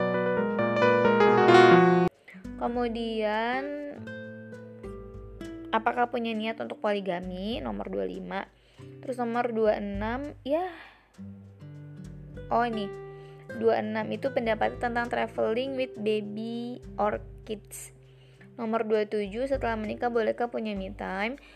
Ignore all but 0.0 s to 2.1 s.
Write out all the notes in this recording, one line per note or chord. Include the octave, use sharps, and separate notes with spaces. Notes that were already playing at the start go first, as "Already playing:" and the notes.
Already playing: B2 F#3 B4 D5
B2 B4
B4
G#3 A#4
A#2 D5
D5
A#2 B4
G#3 A#4
G#4
B2
F#4
B2 F4
F#4
F3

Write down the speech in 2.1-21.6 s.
Kemudian apakah punya niat untuk poligami? Nomor 25 terus nomor 26 ya oh ini 26 itu pendapat tentang traveling with baby or kids. Nomor 27 setelah menikah bolehkah punya me time?